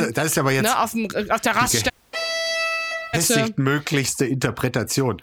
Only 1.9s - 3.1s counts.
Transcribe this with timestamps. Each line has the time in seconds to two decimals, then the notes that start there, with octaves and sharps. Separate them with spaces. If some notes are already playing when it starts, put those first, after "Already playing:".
2.13 E5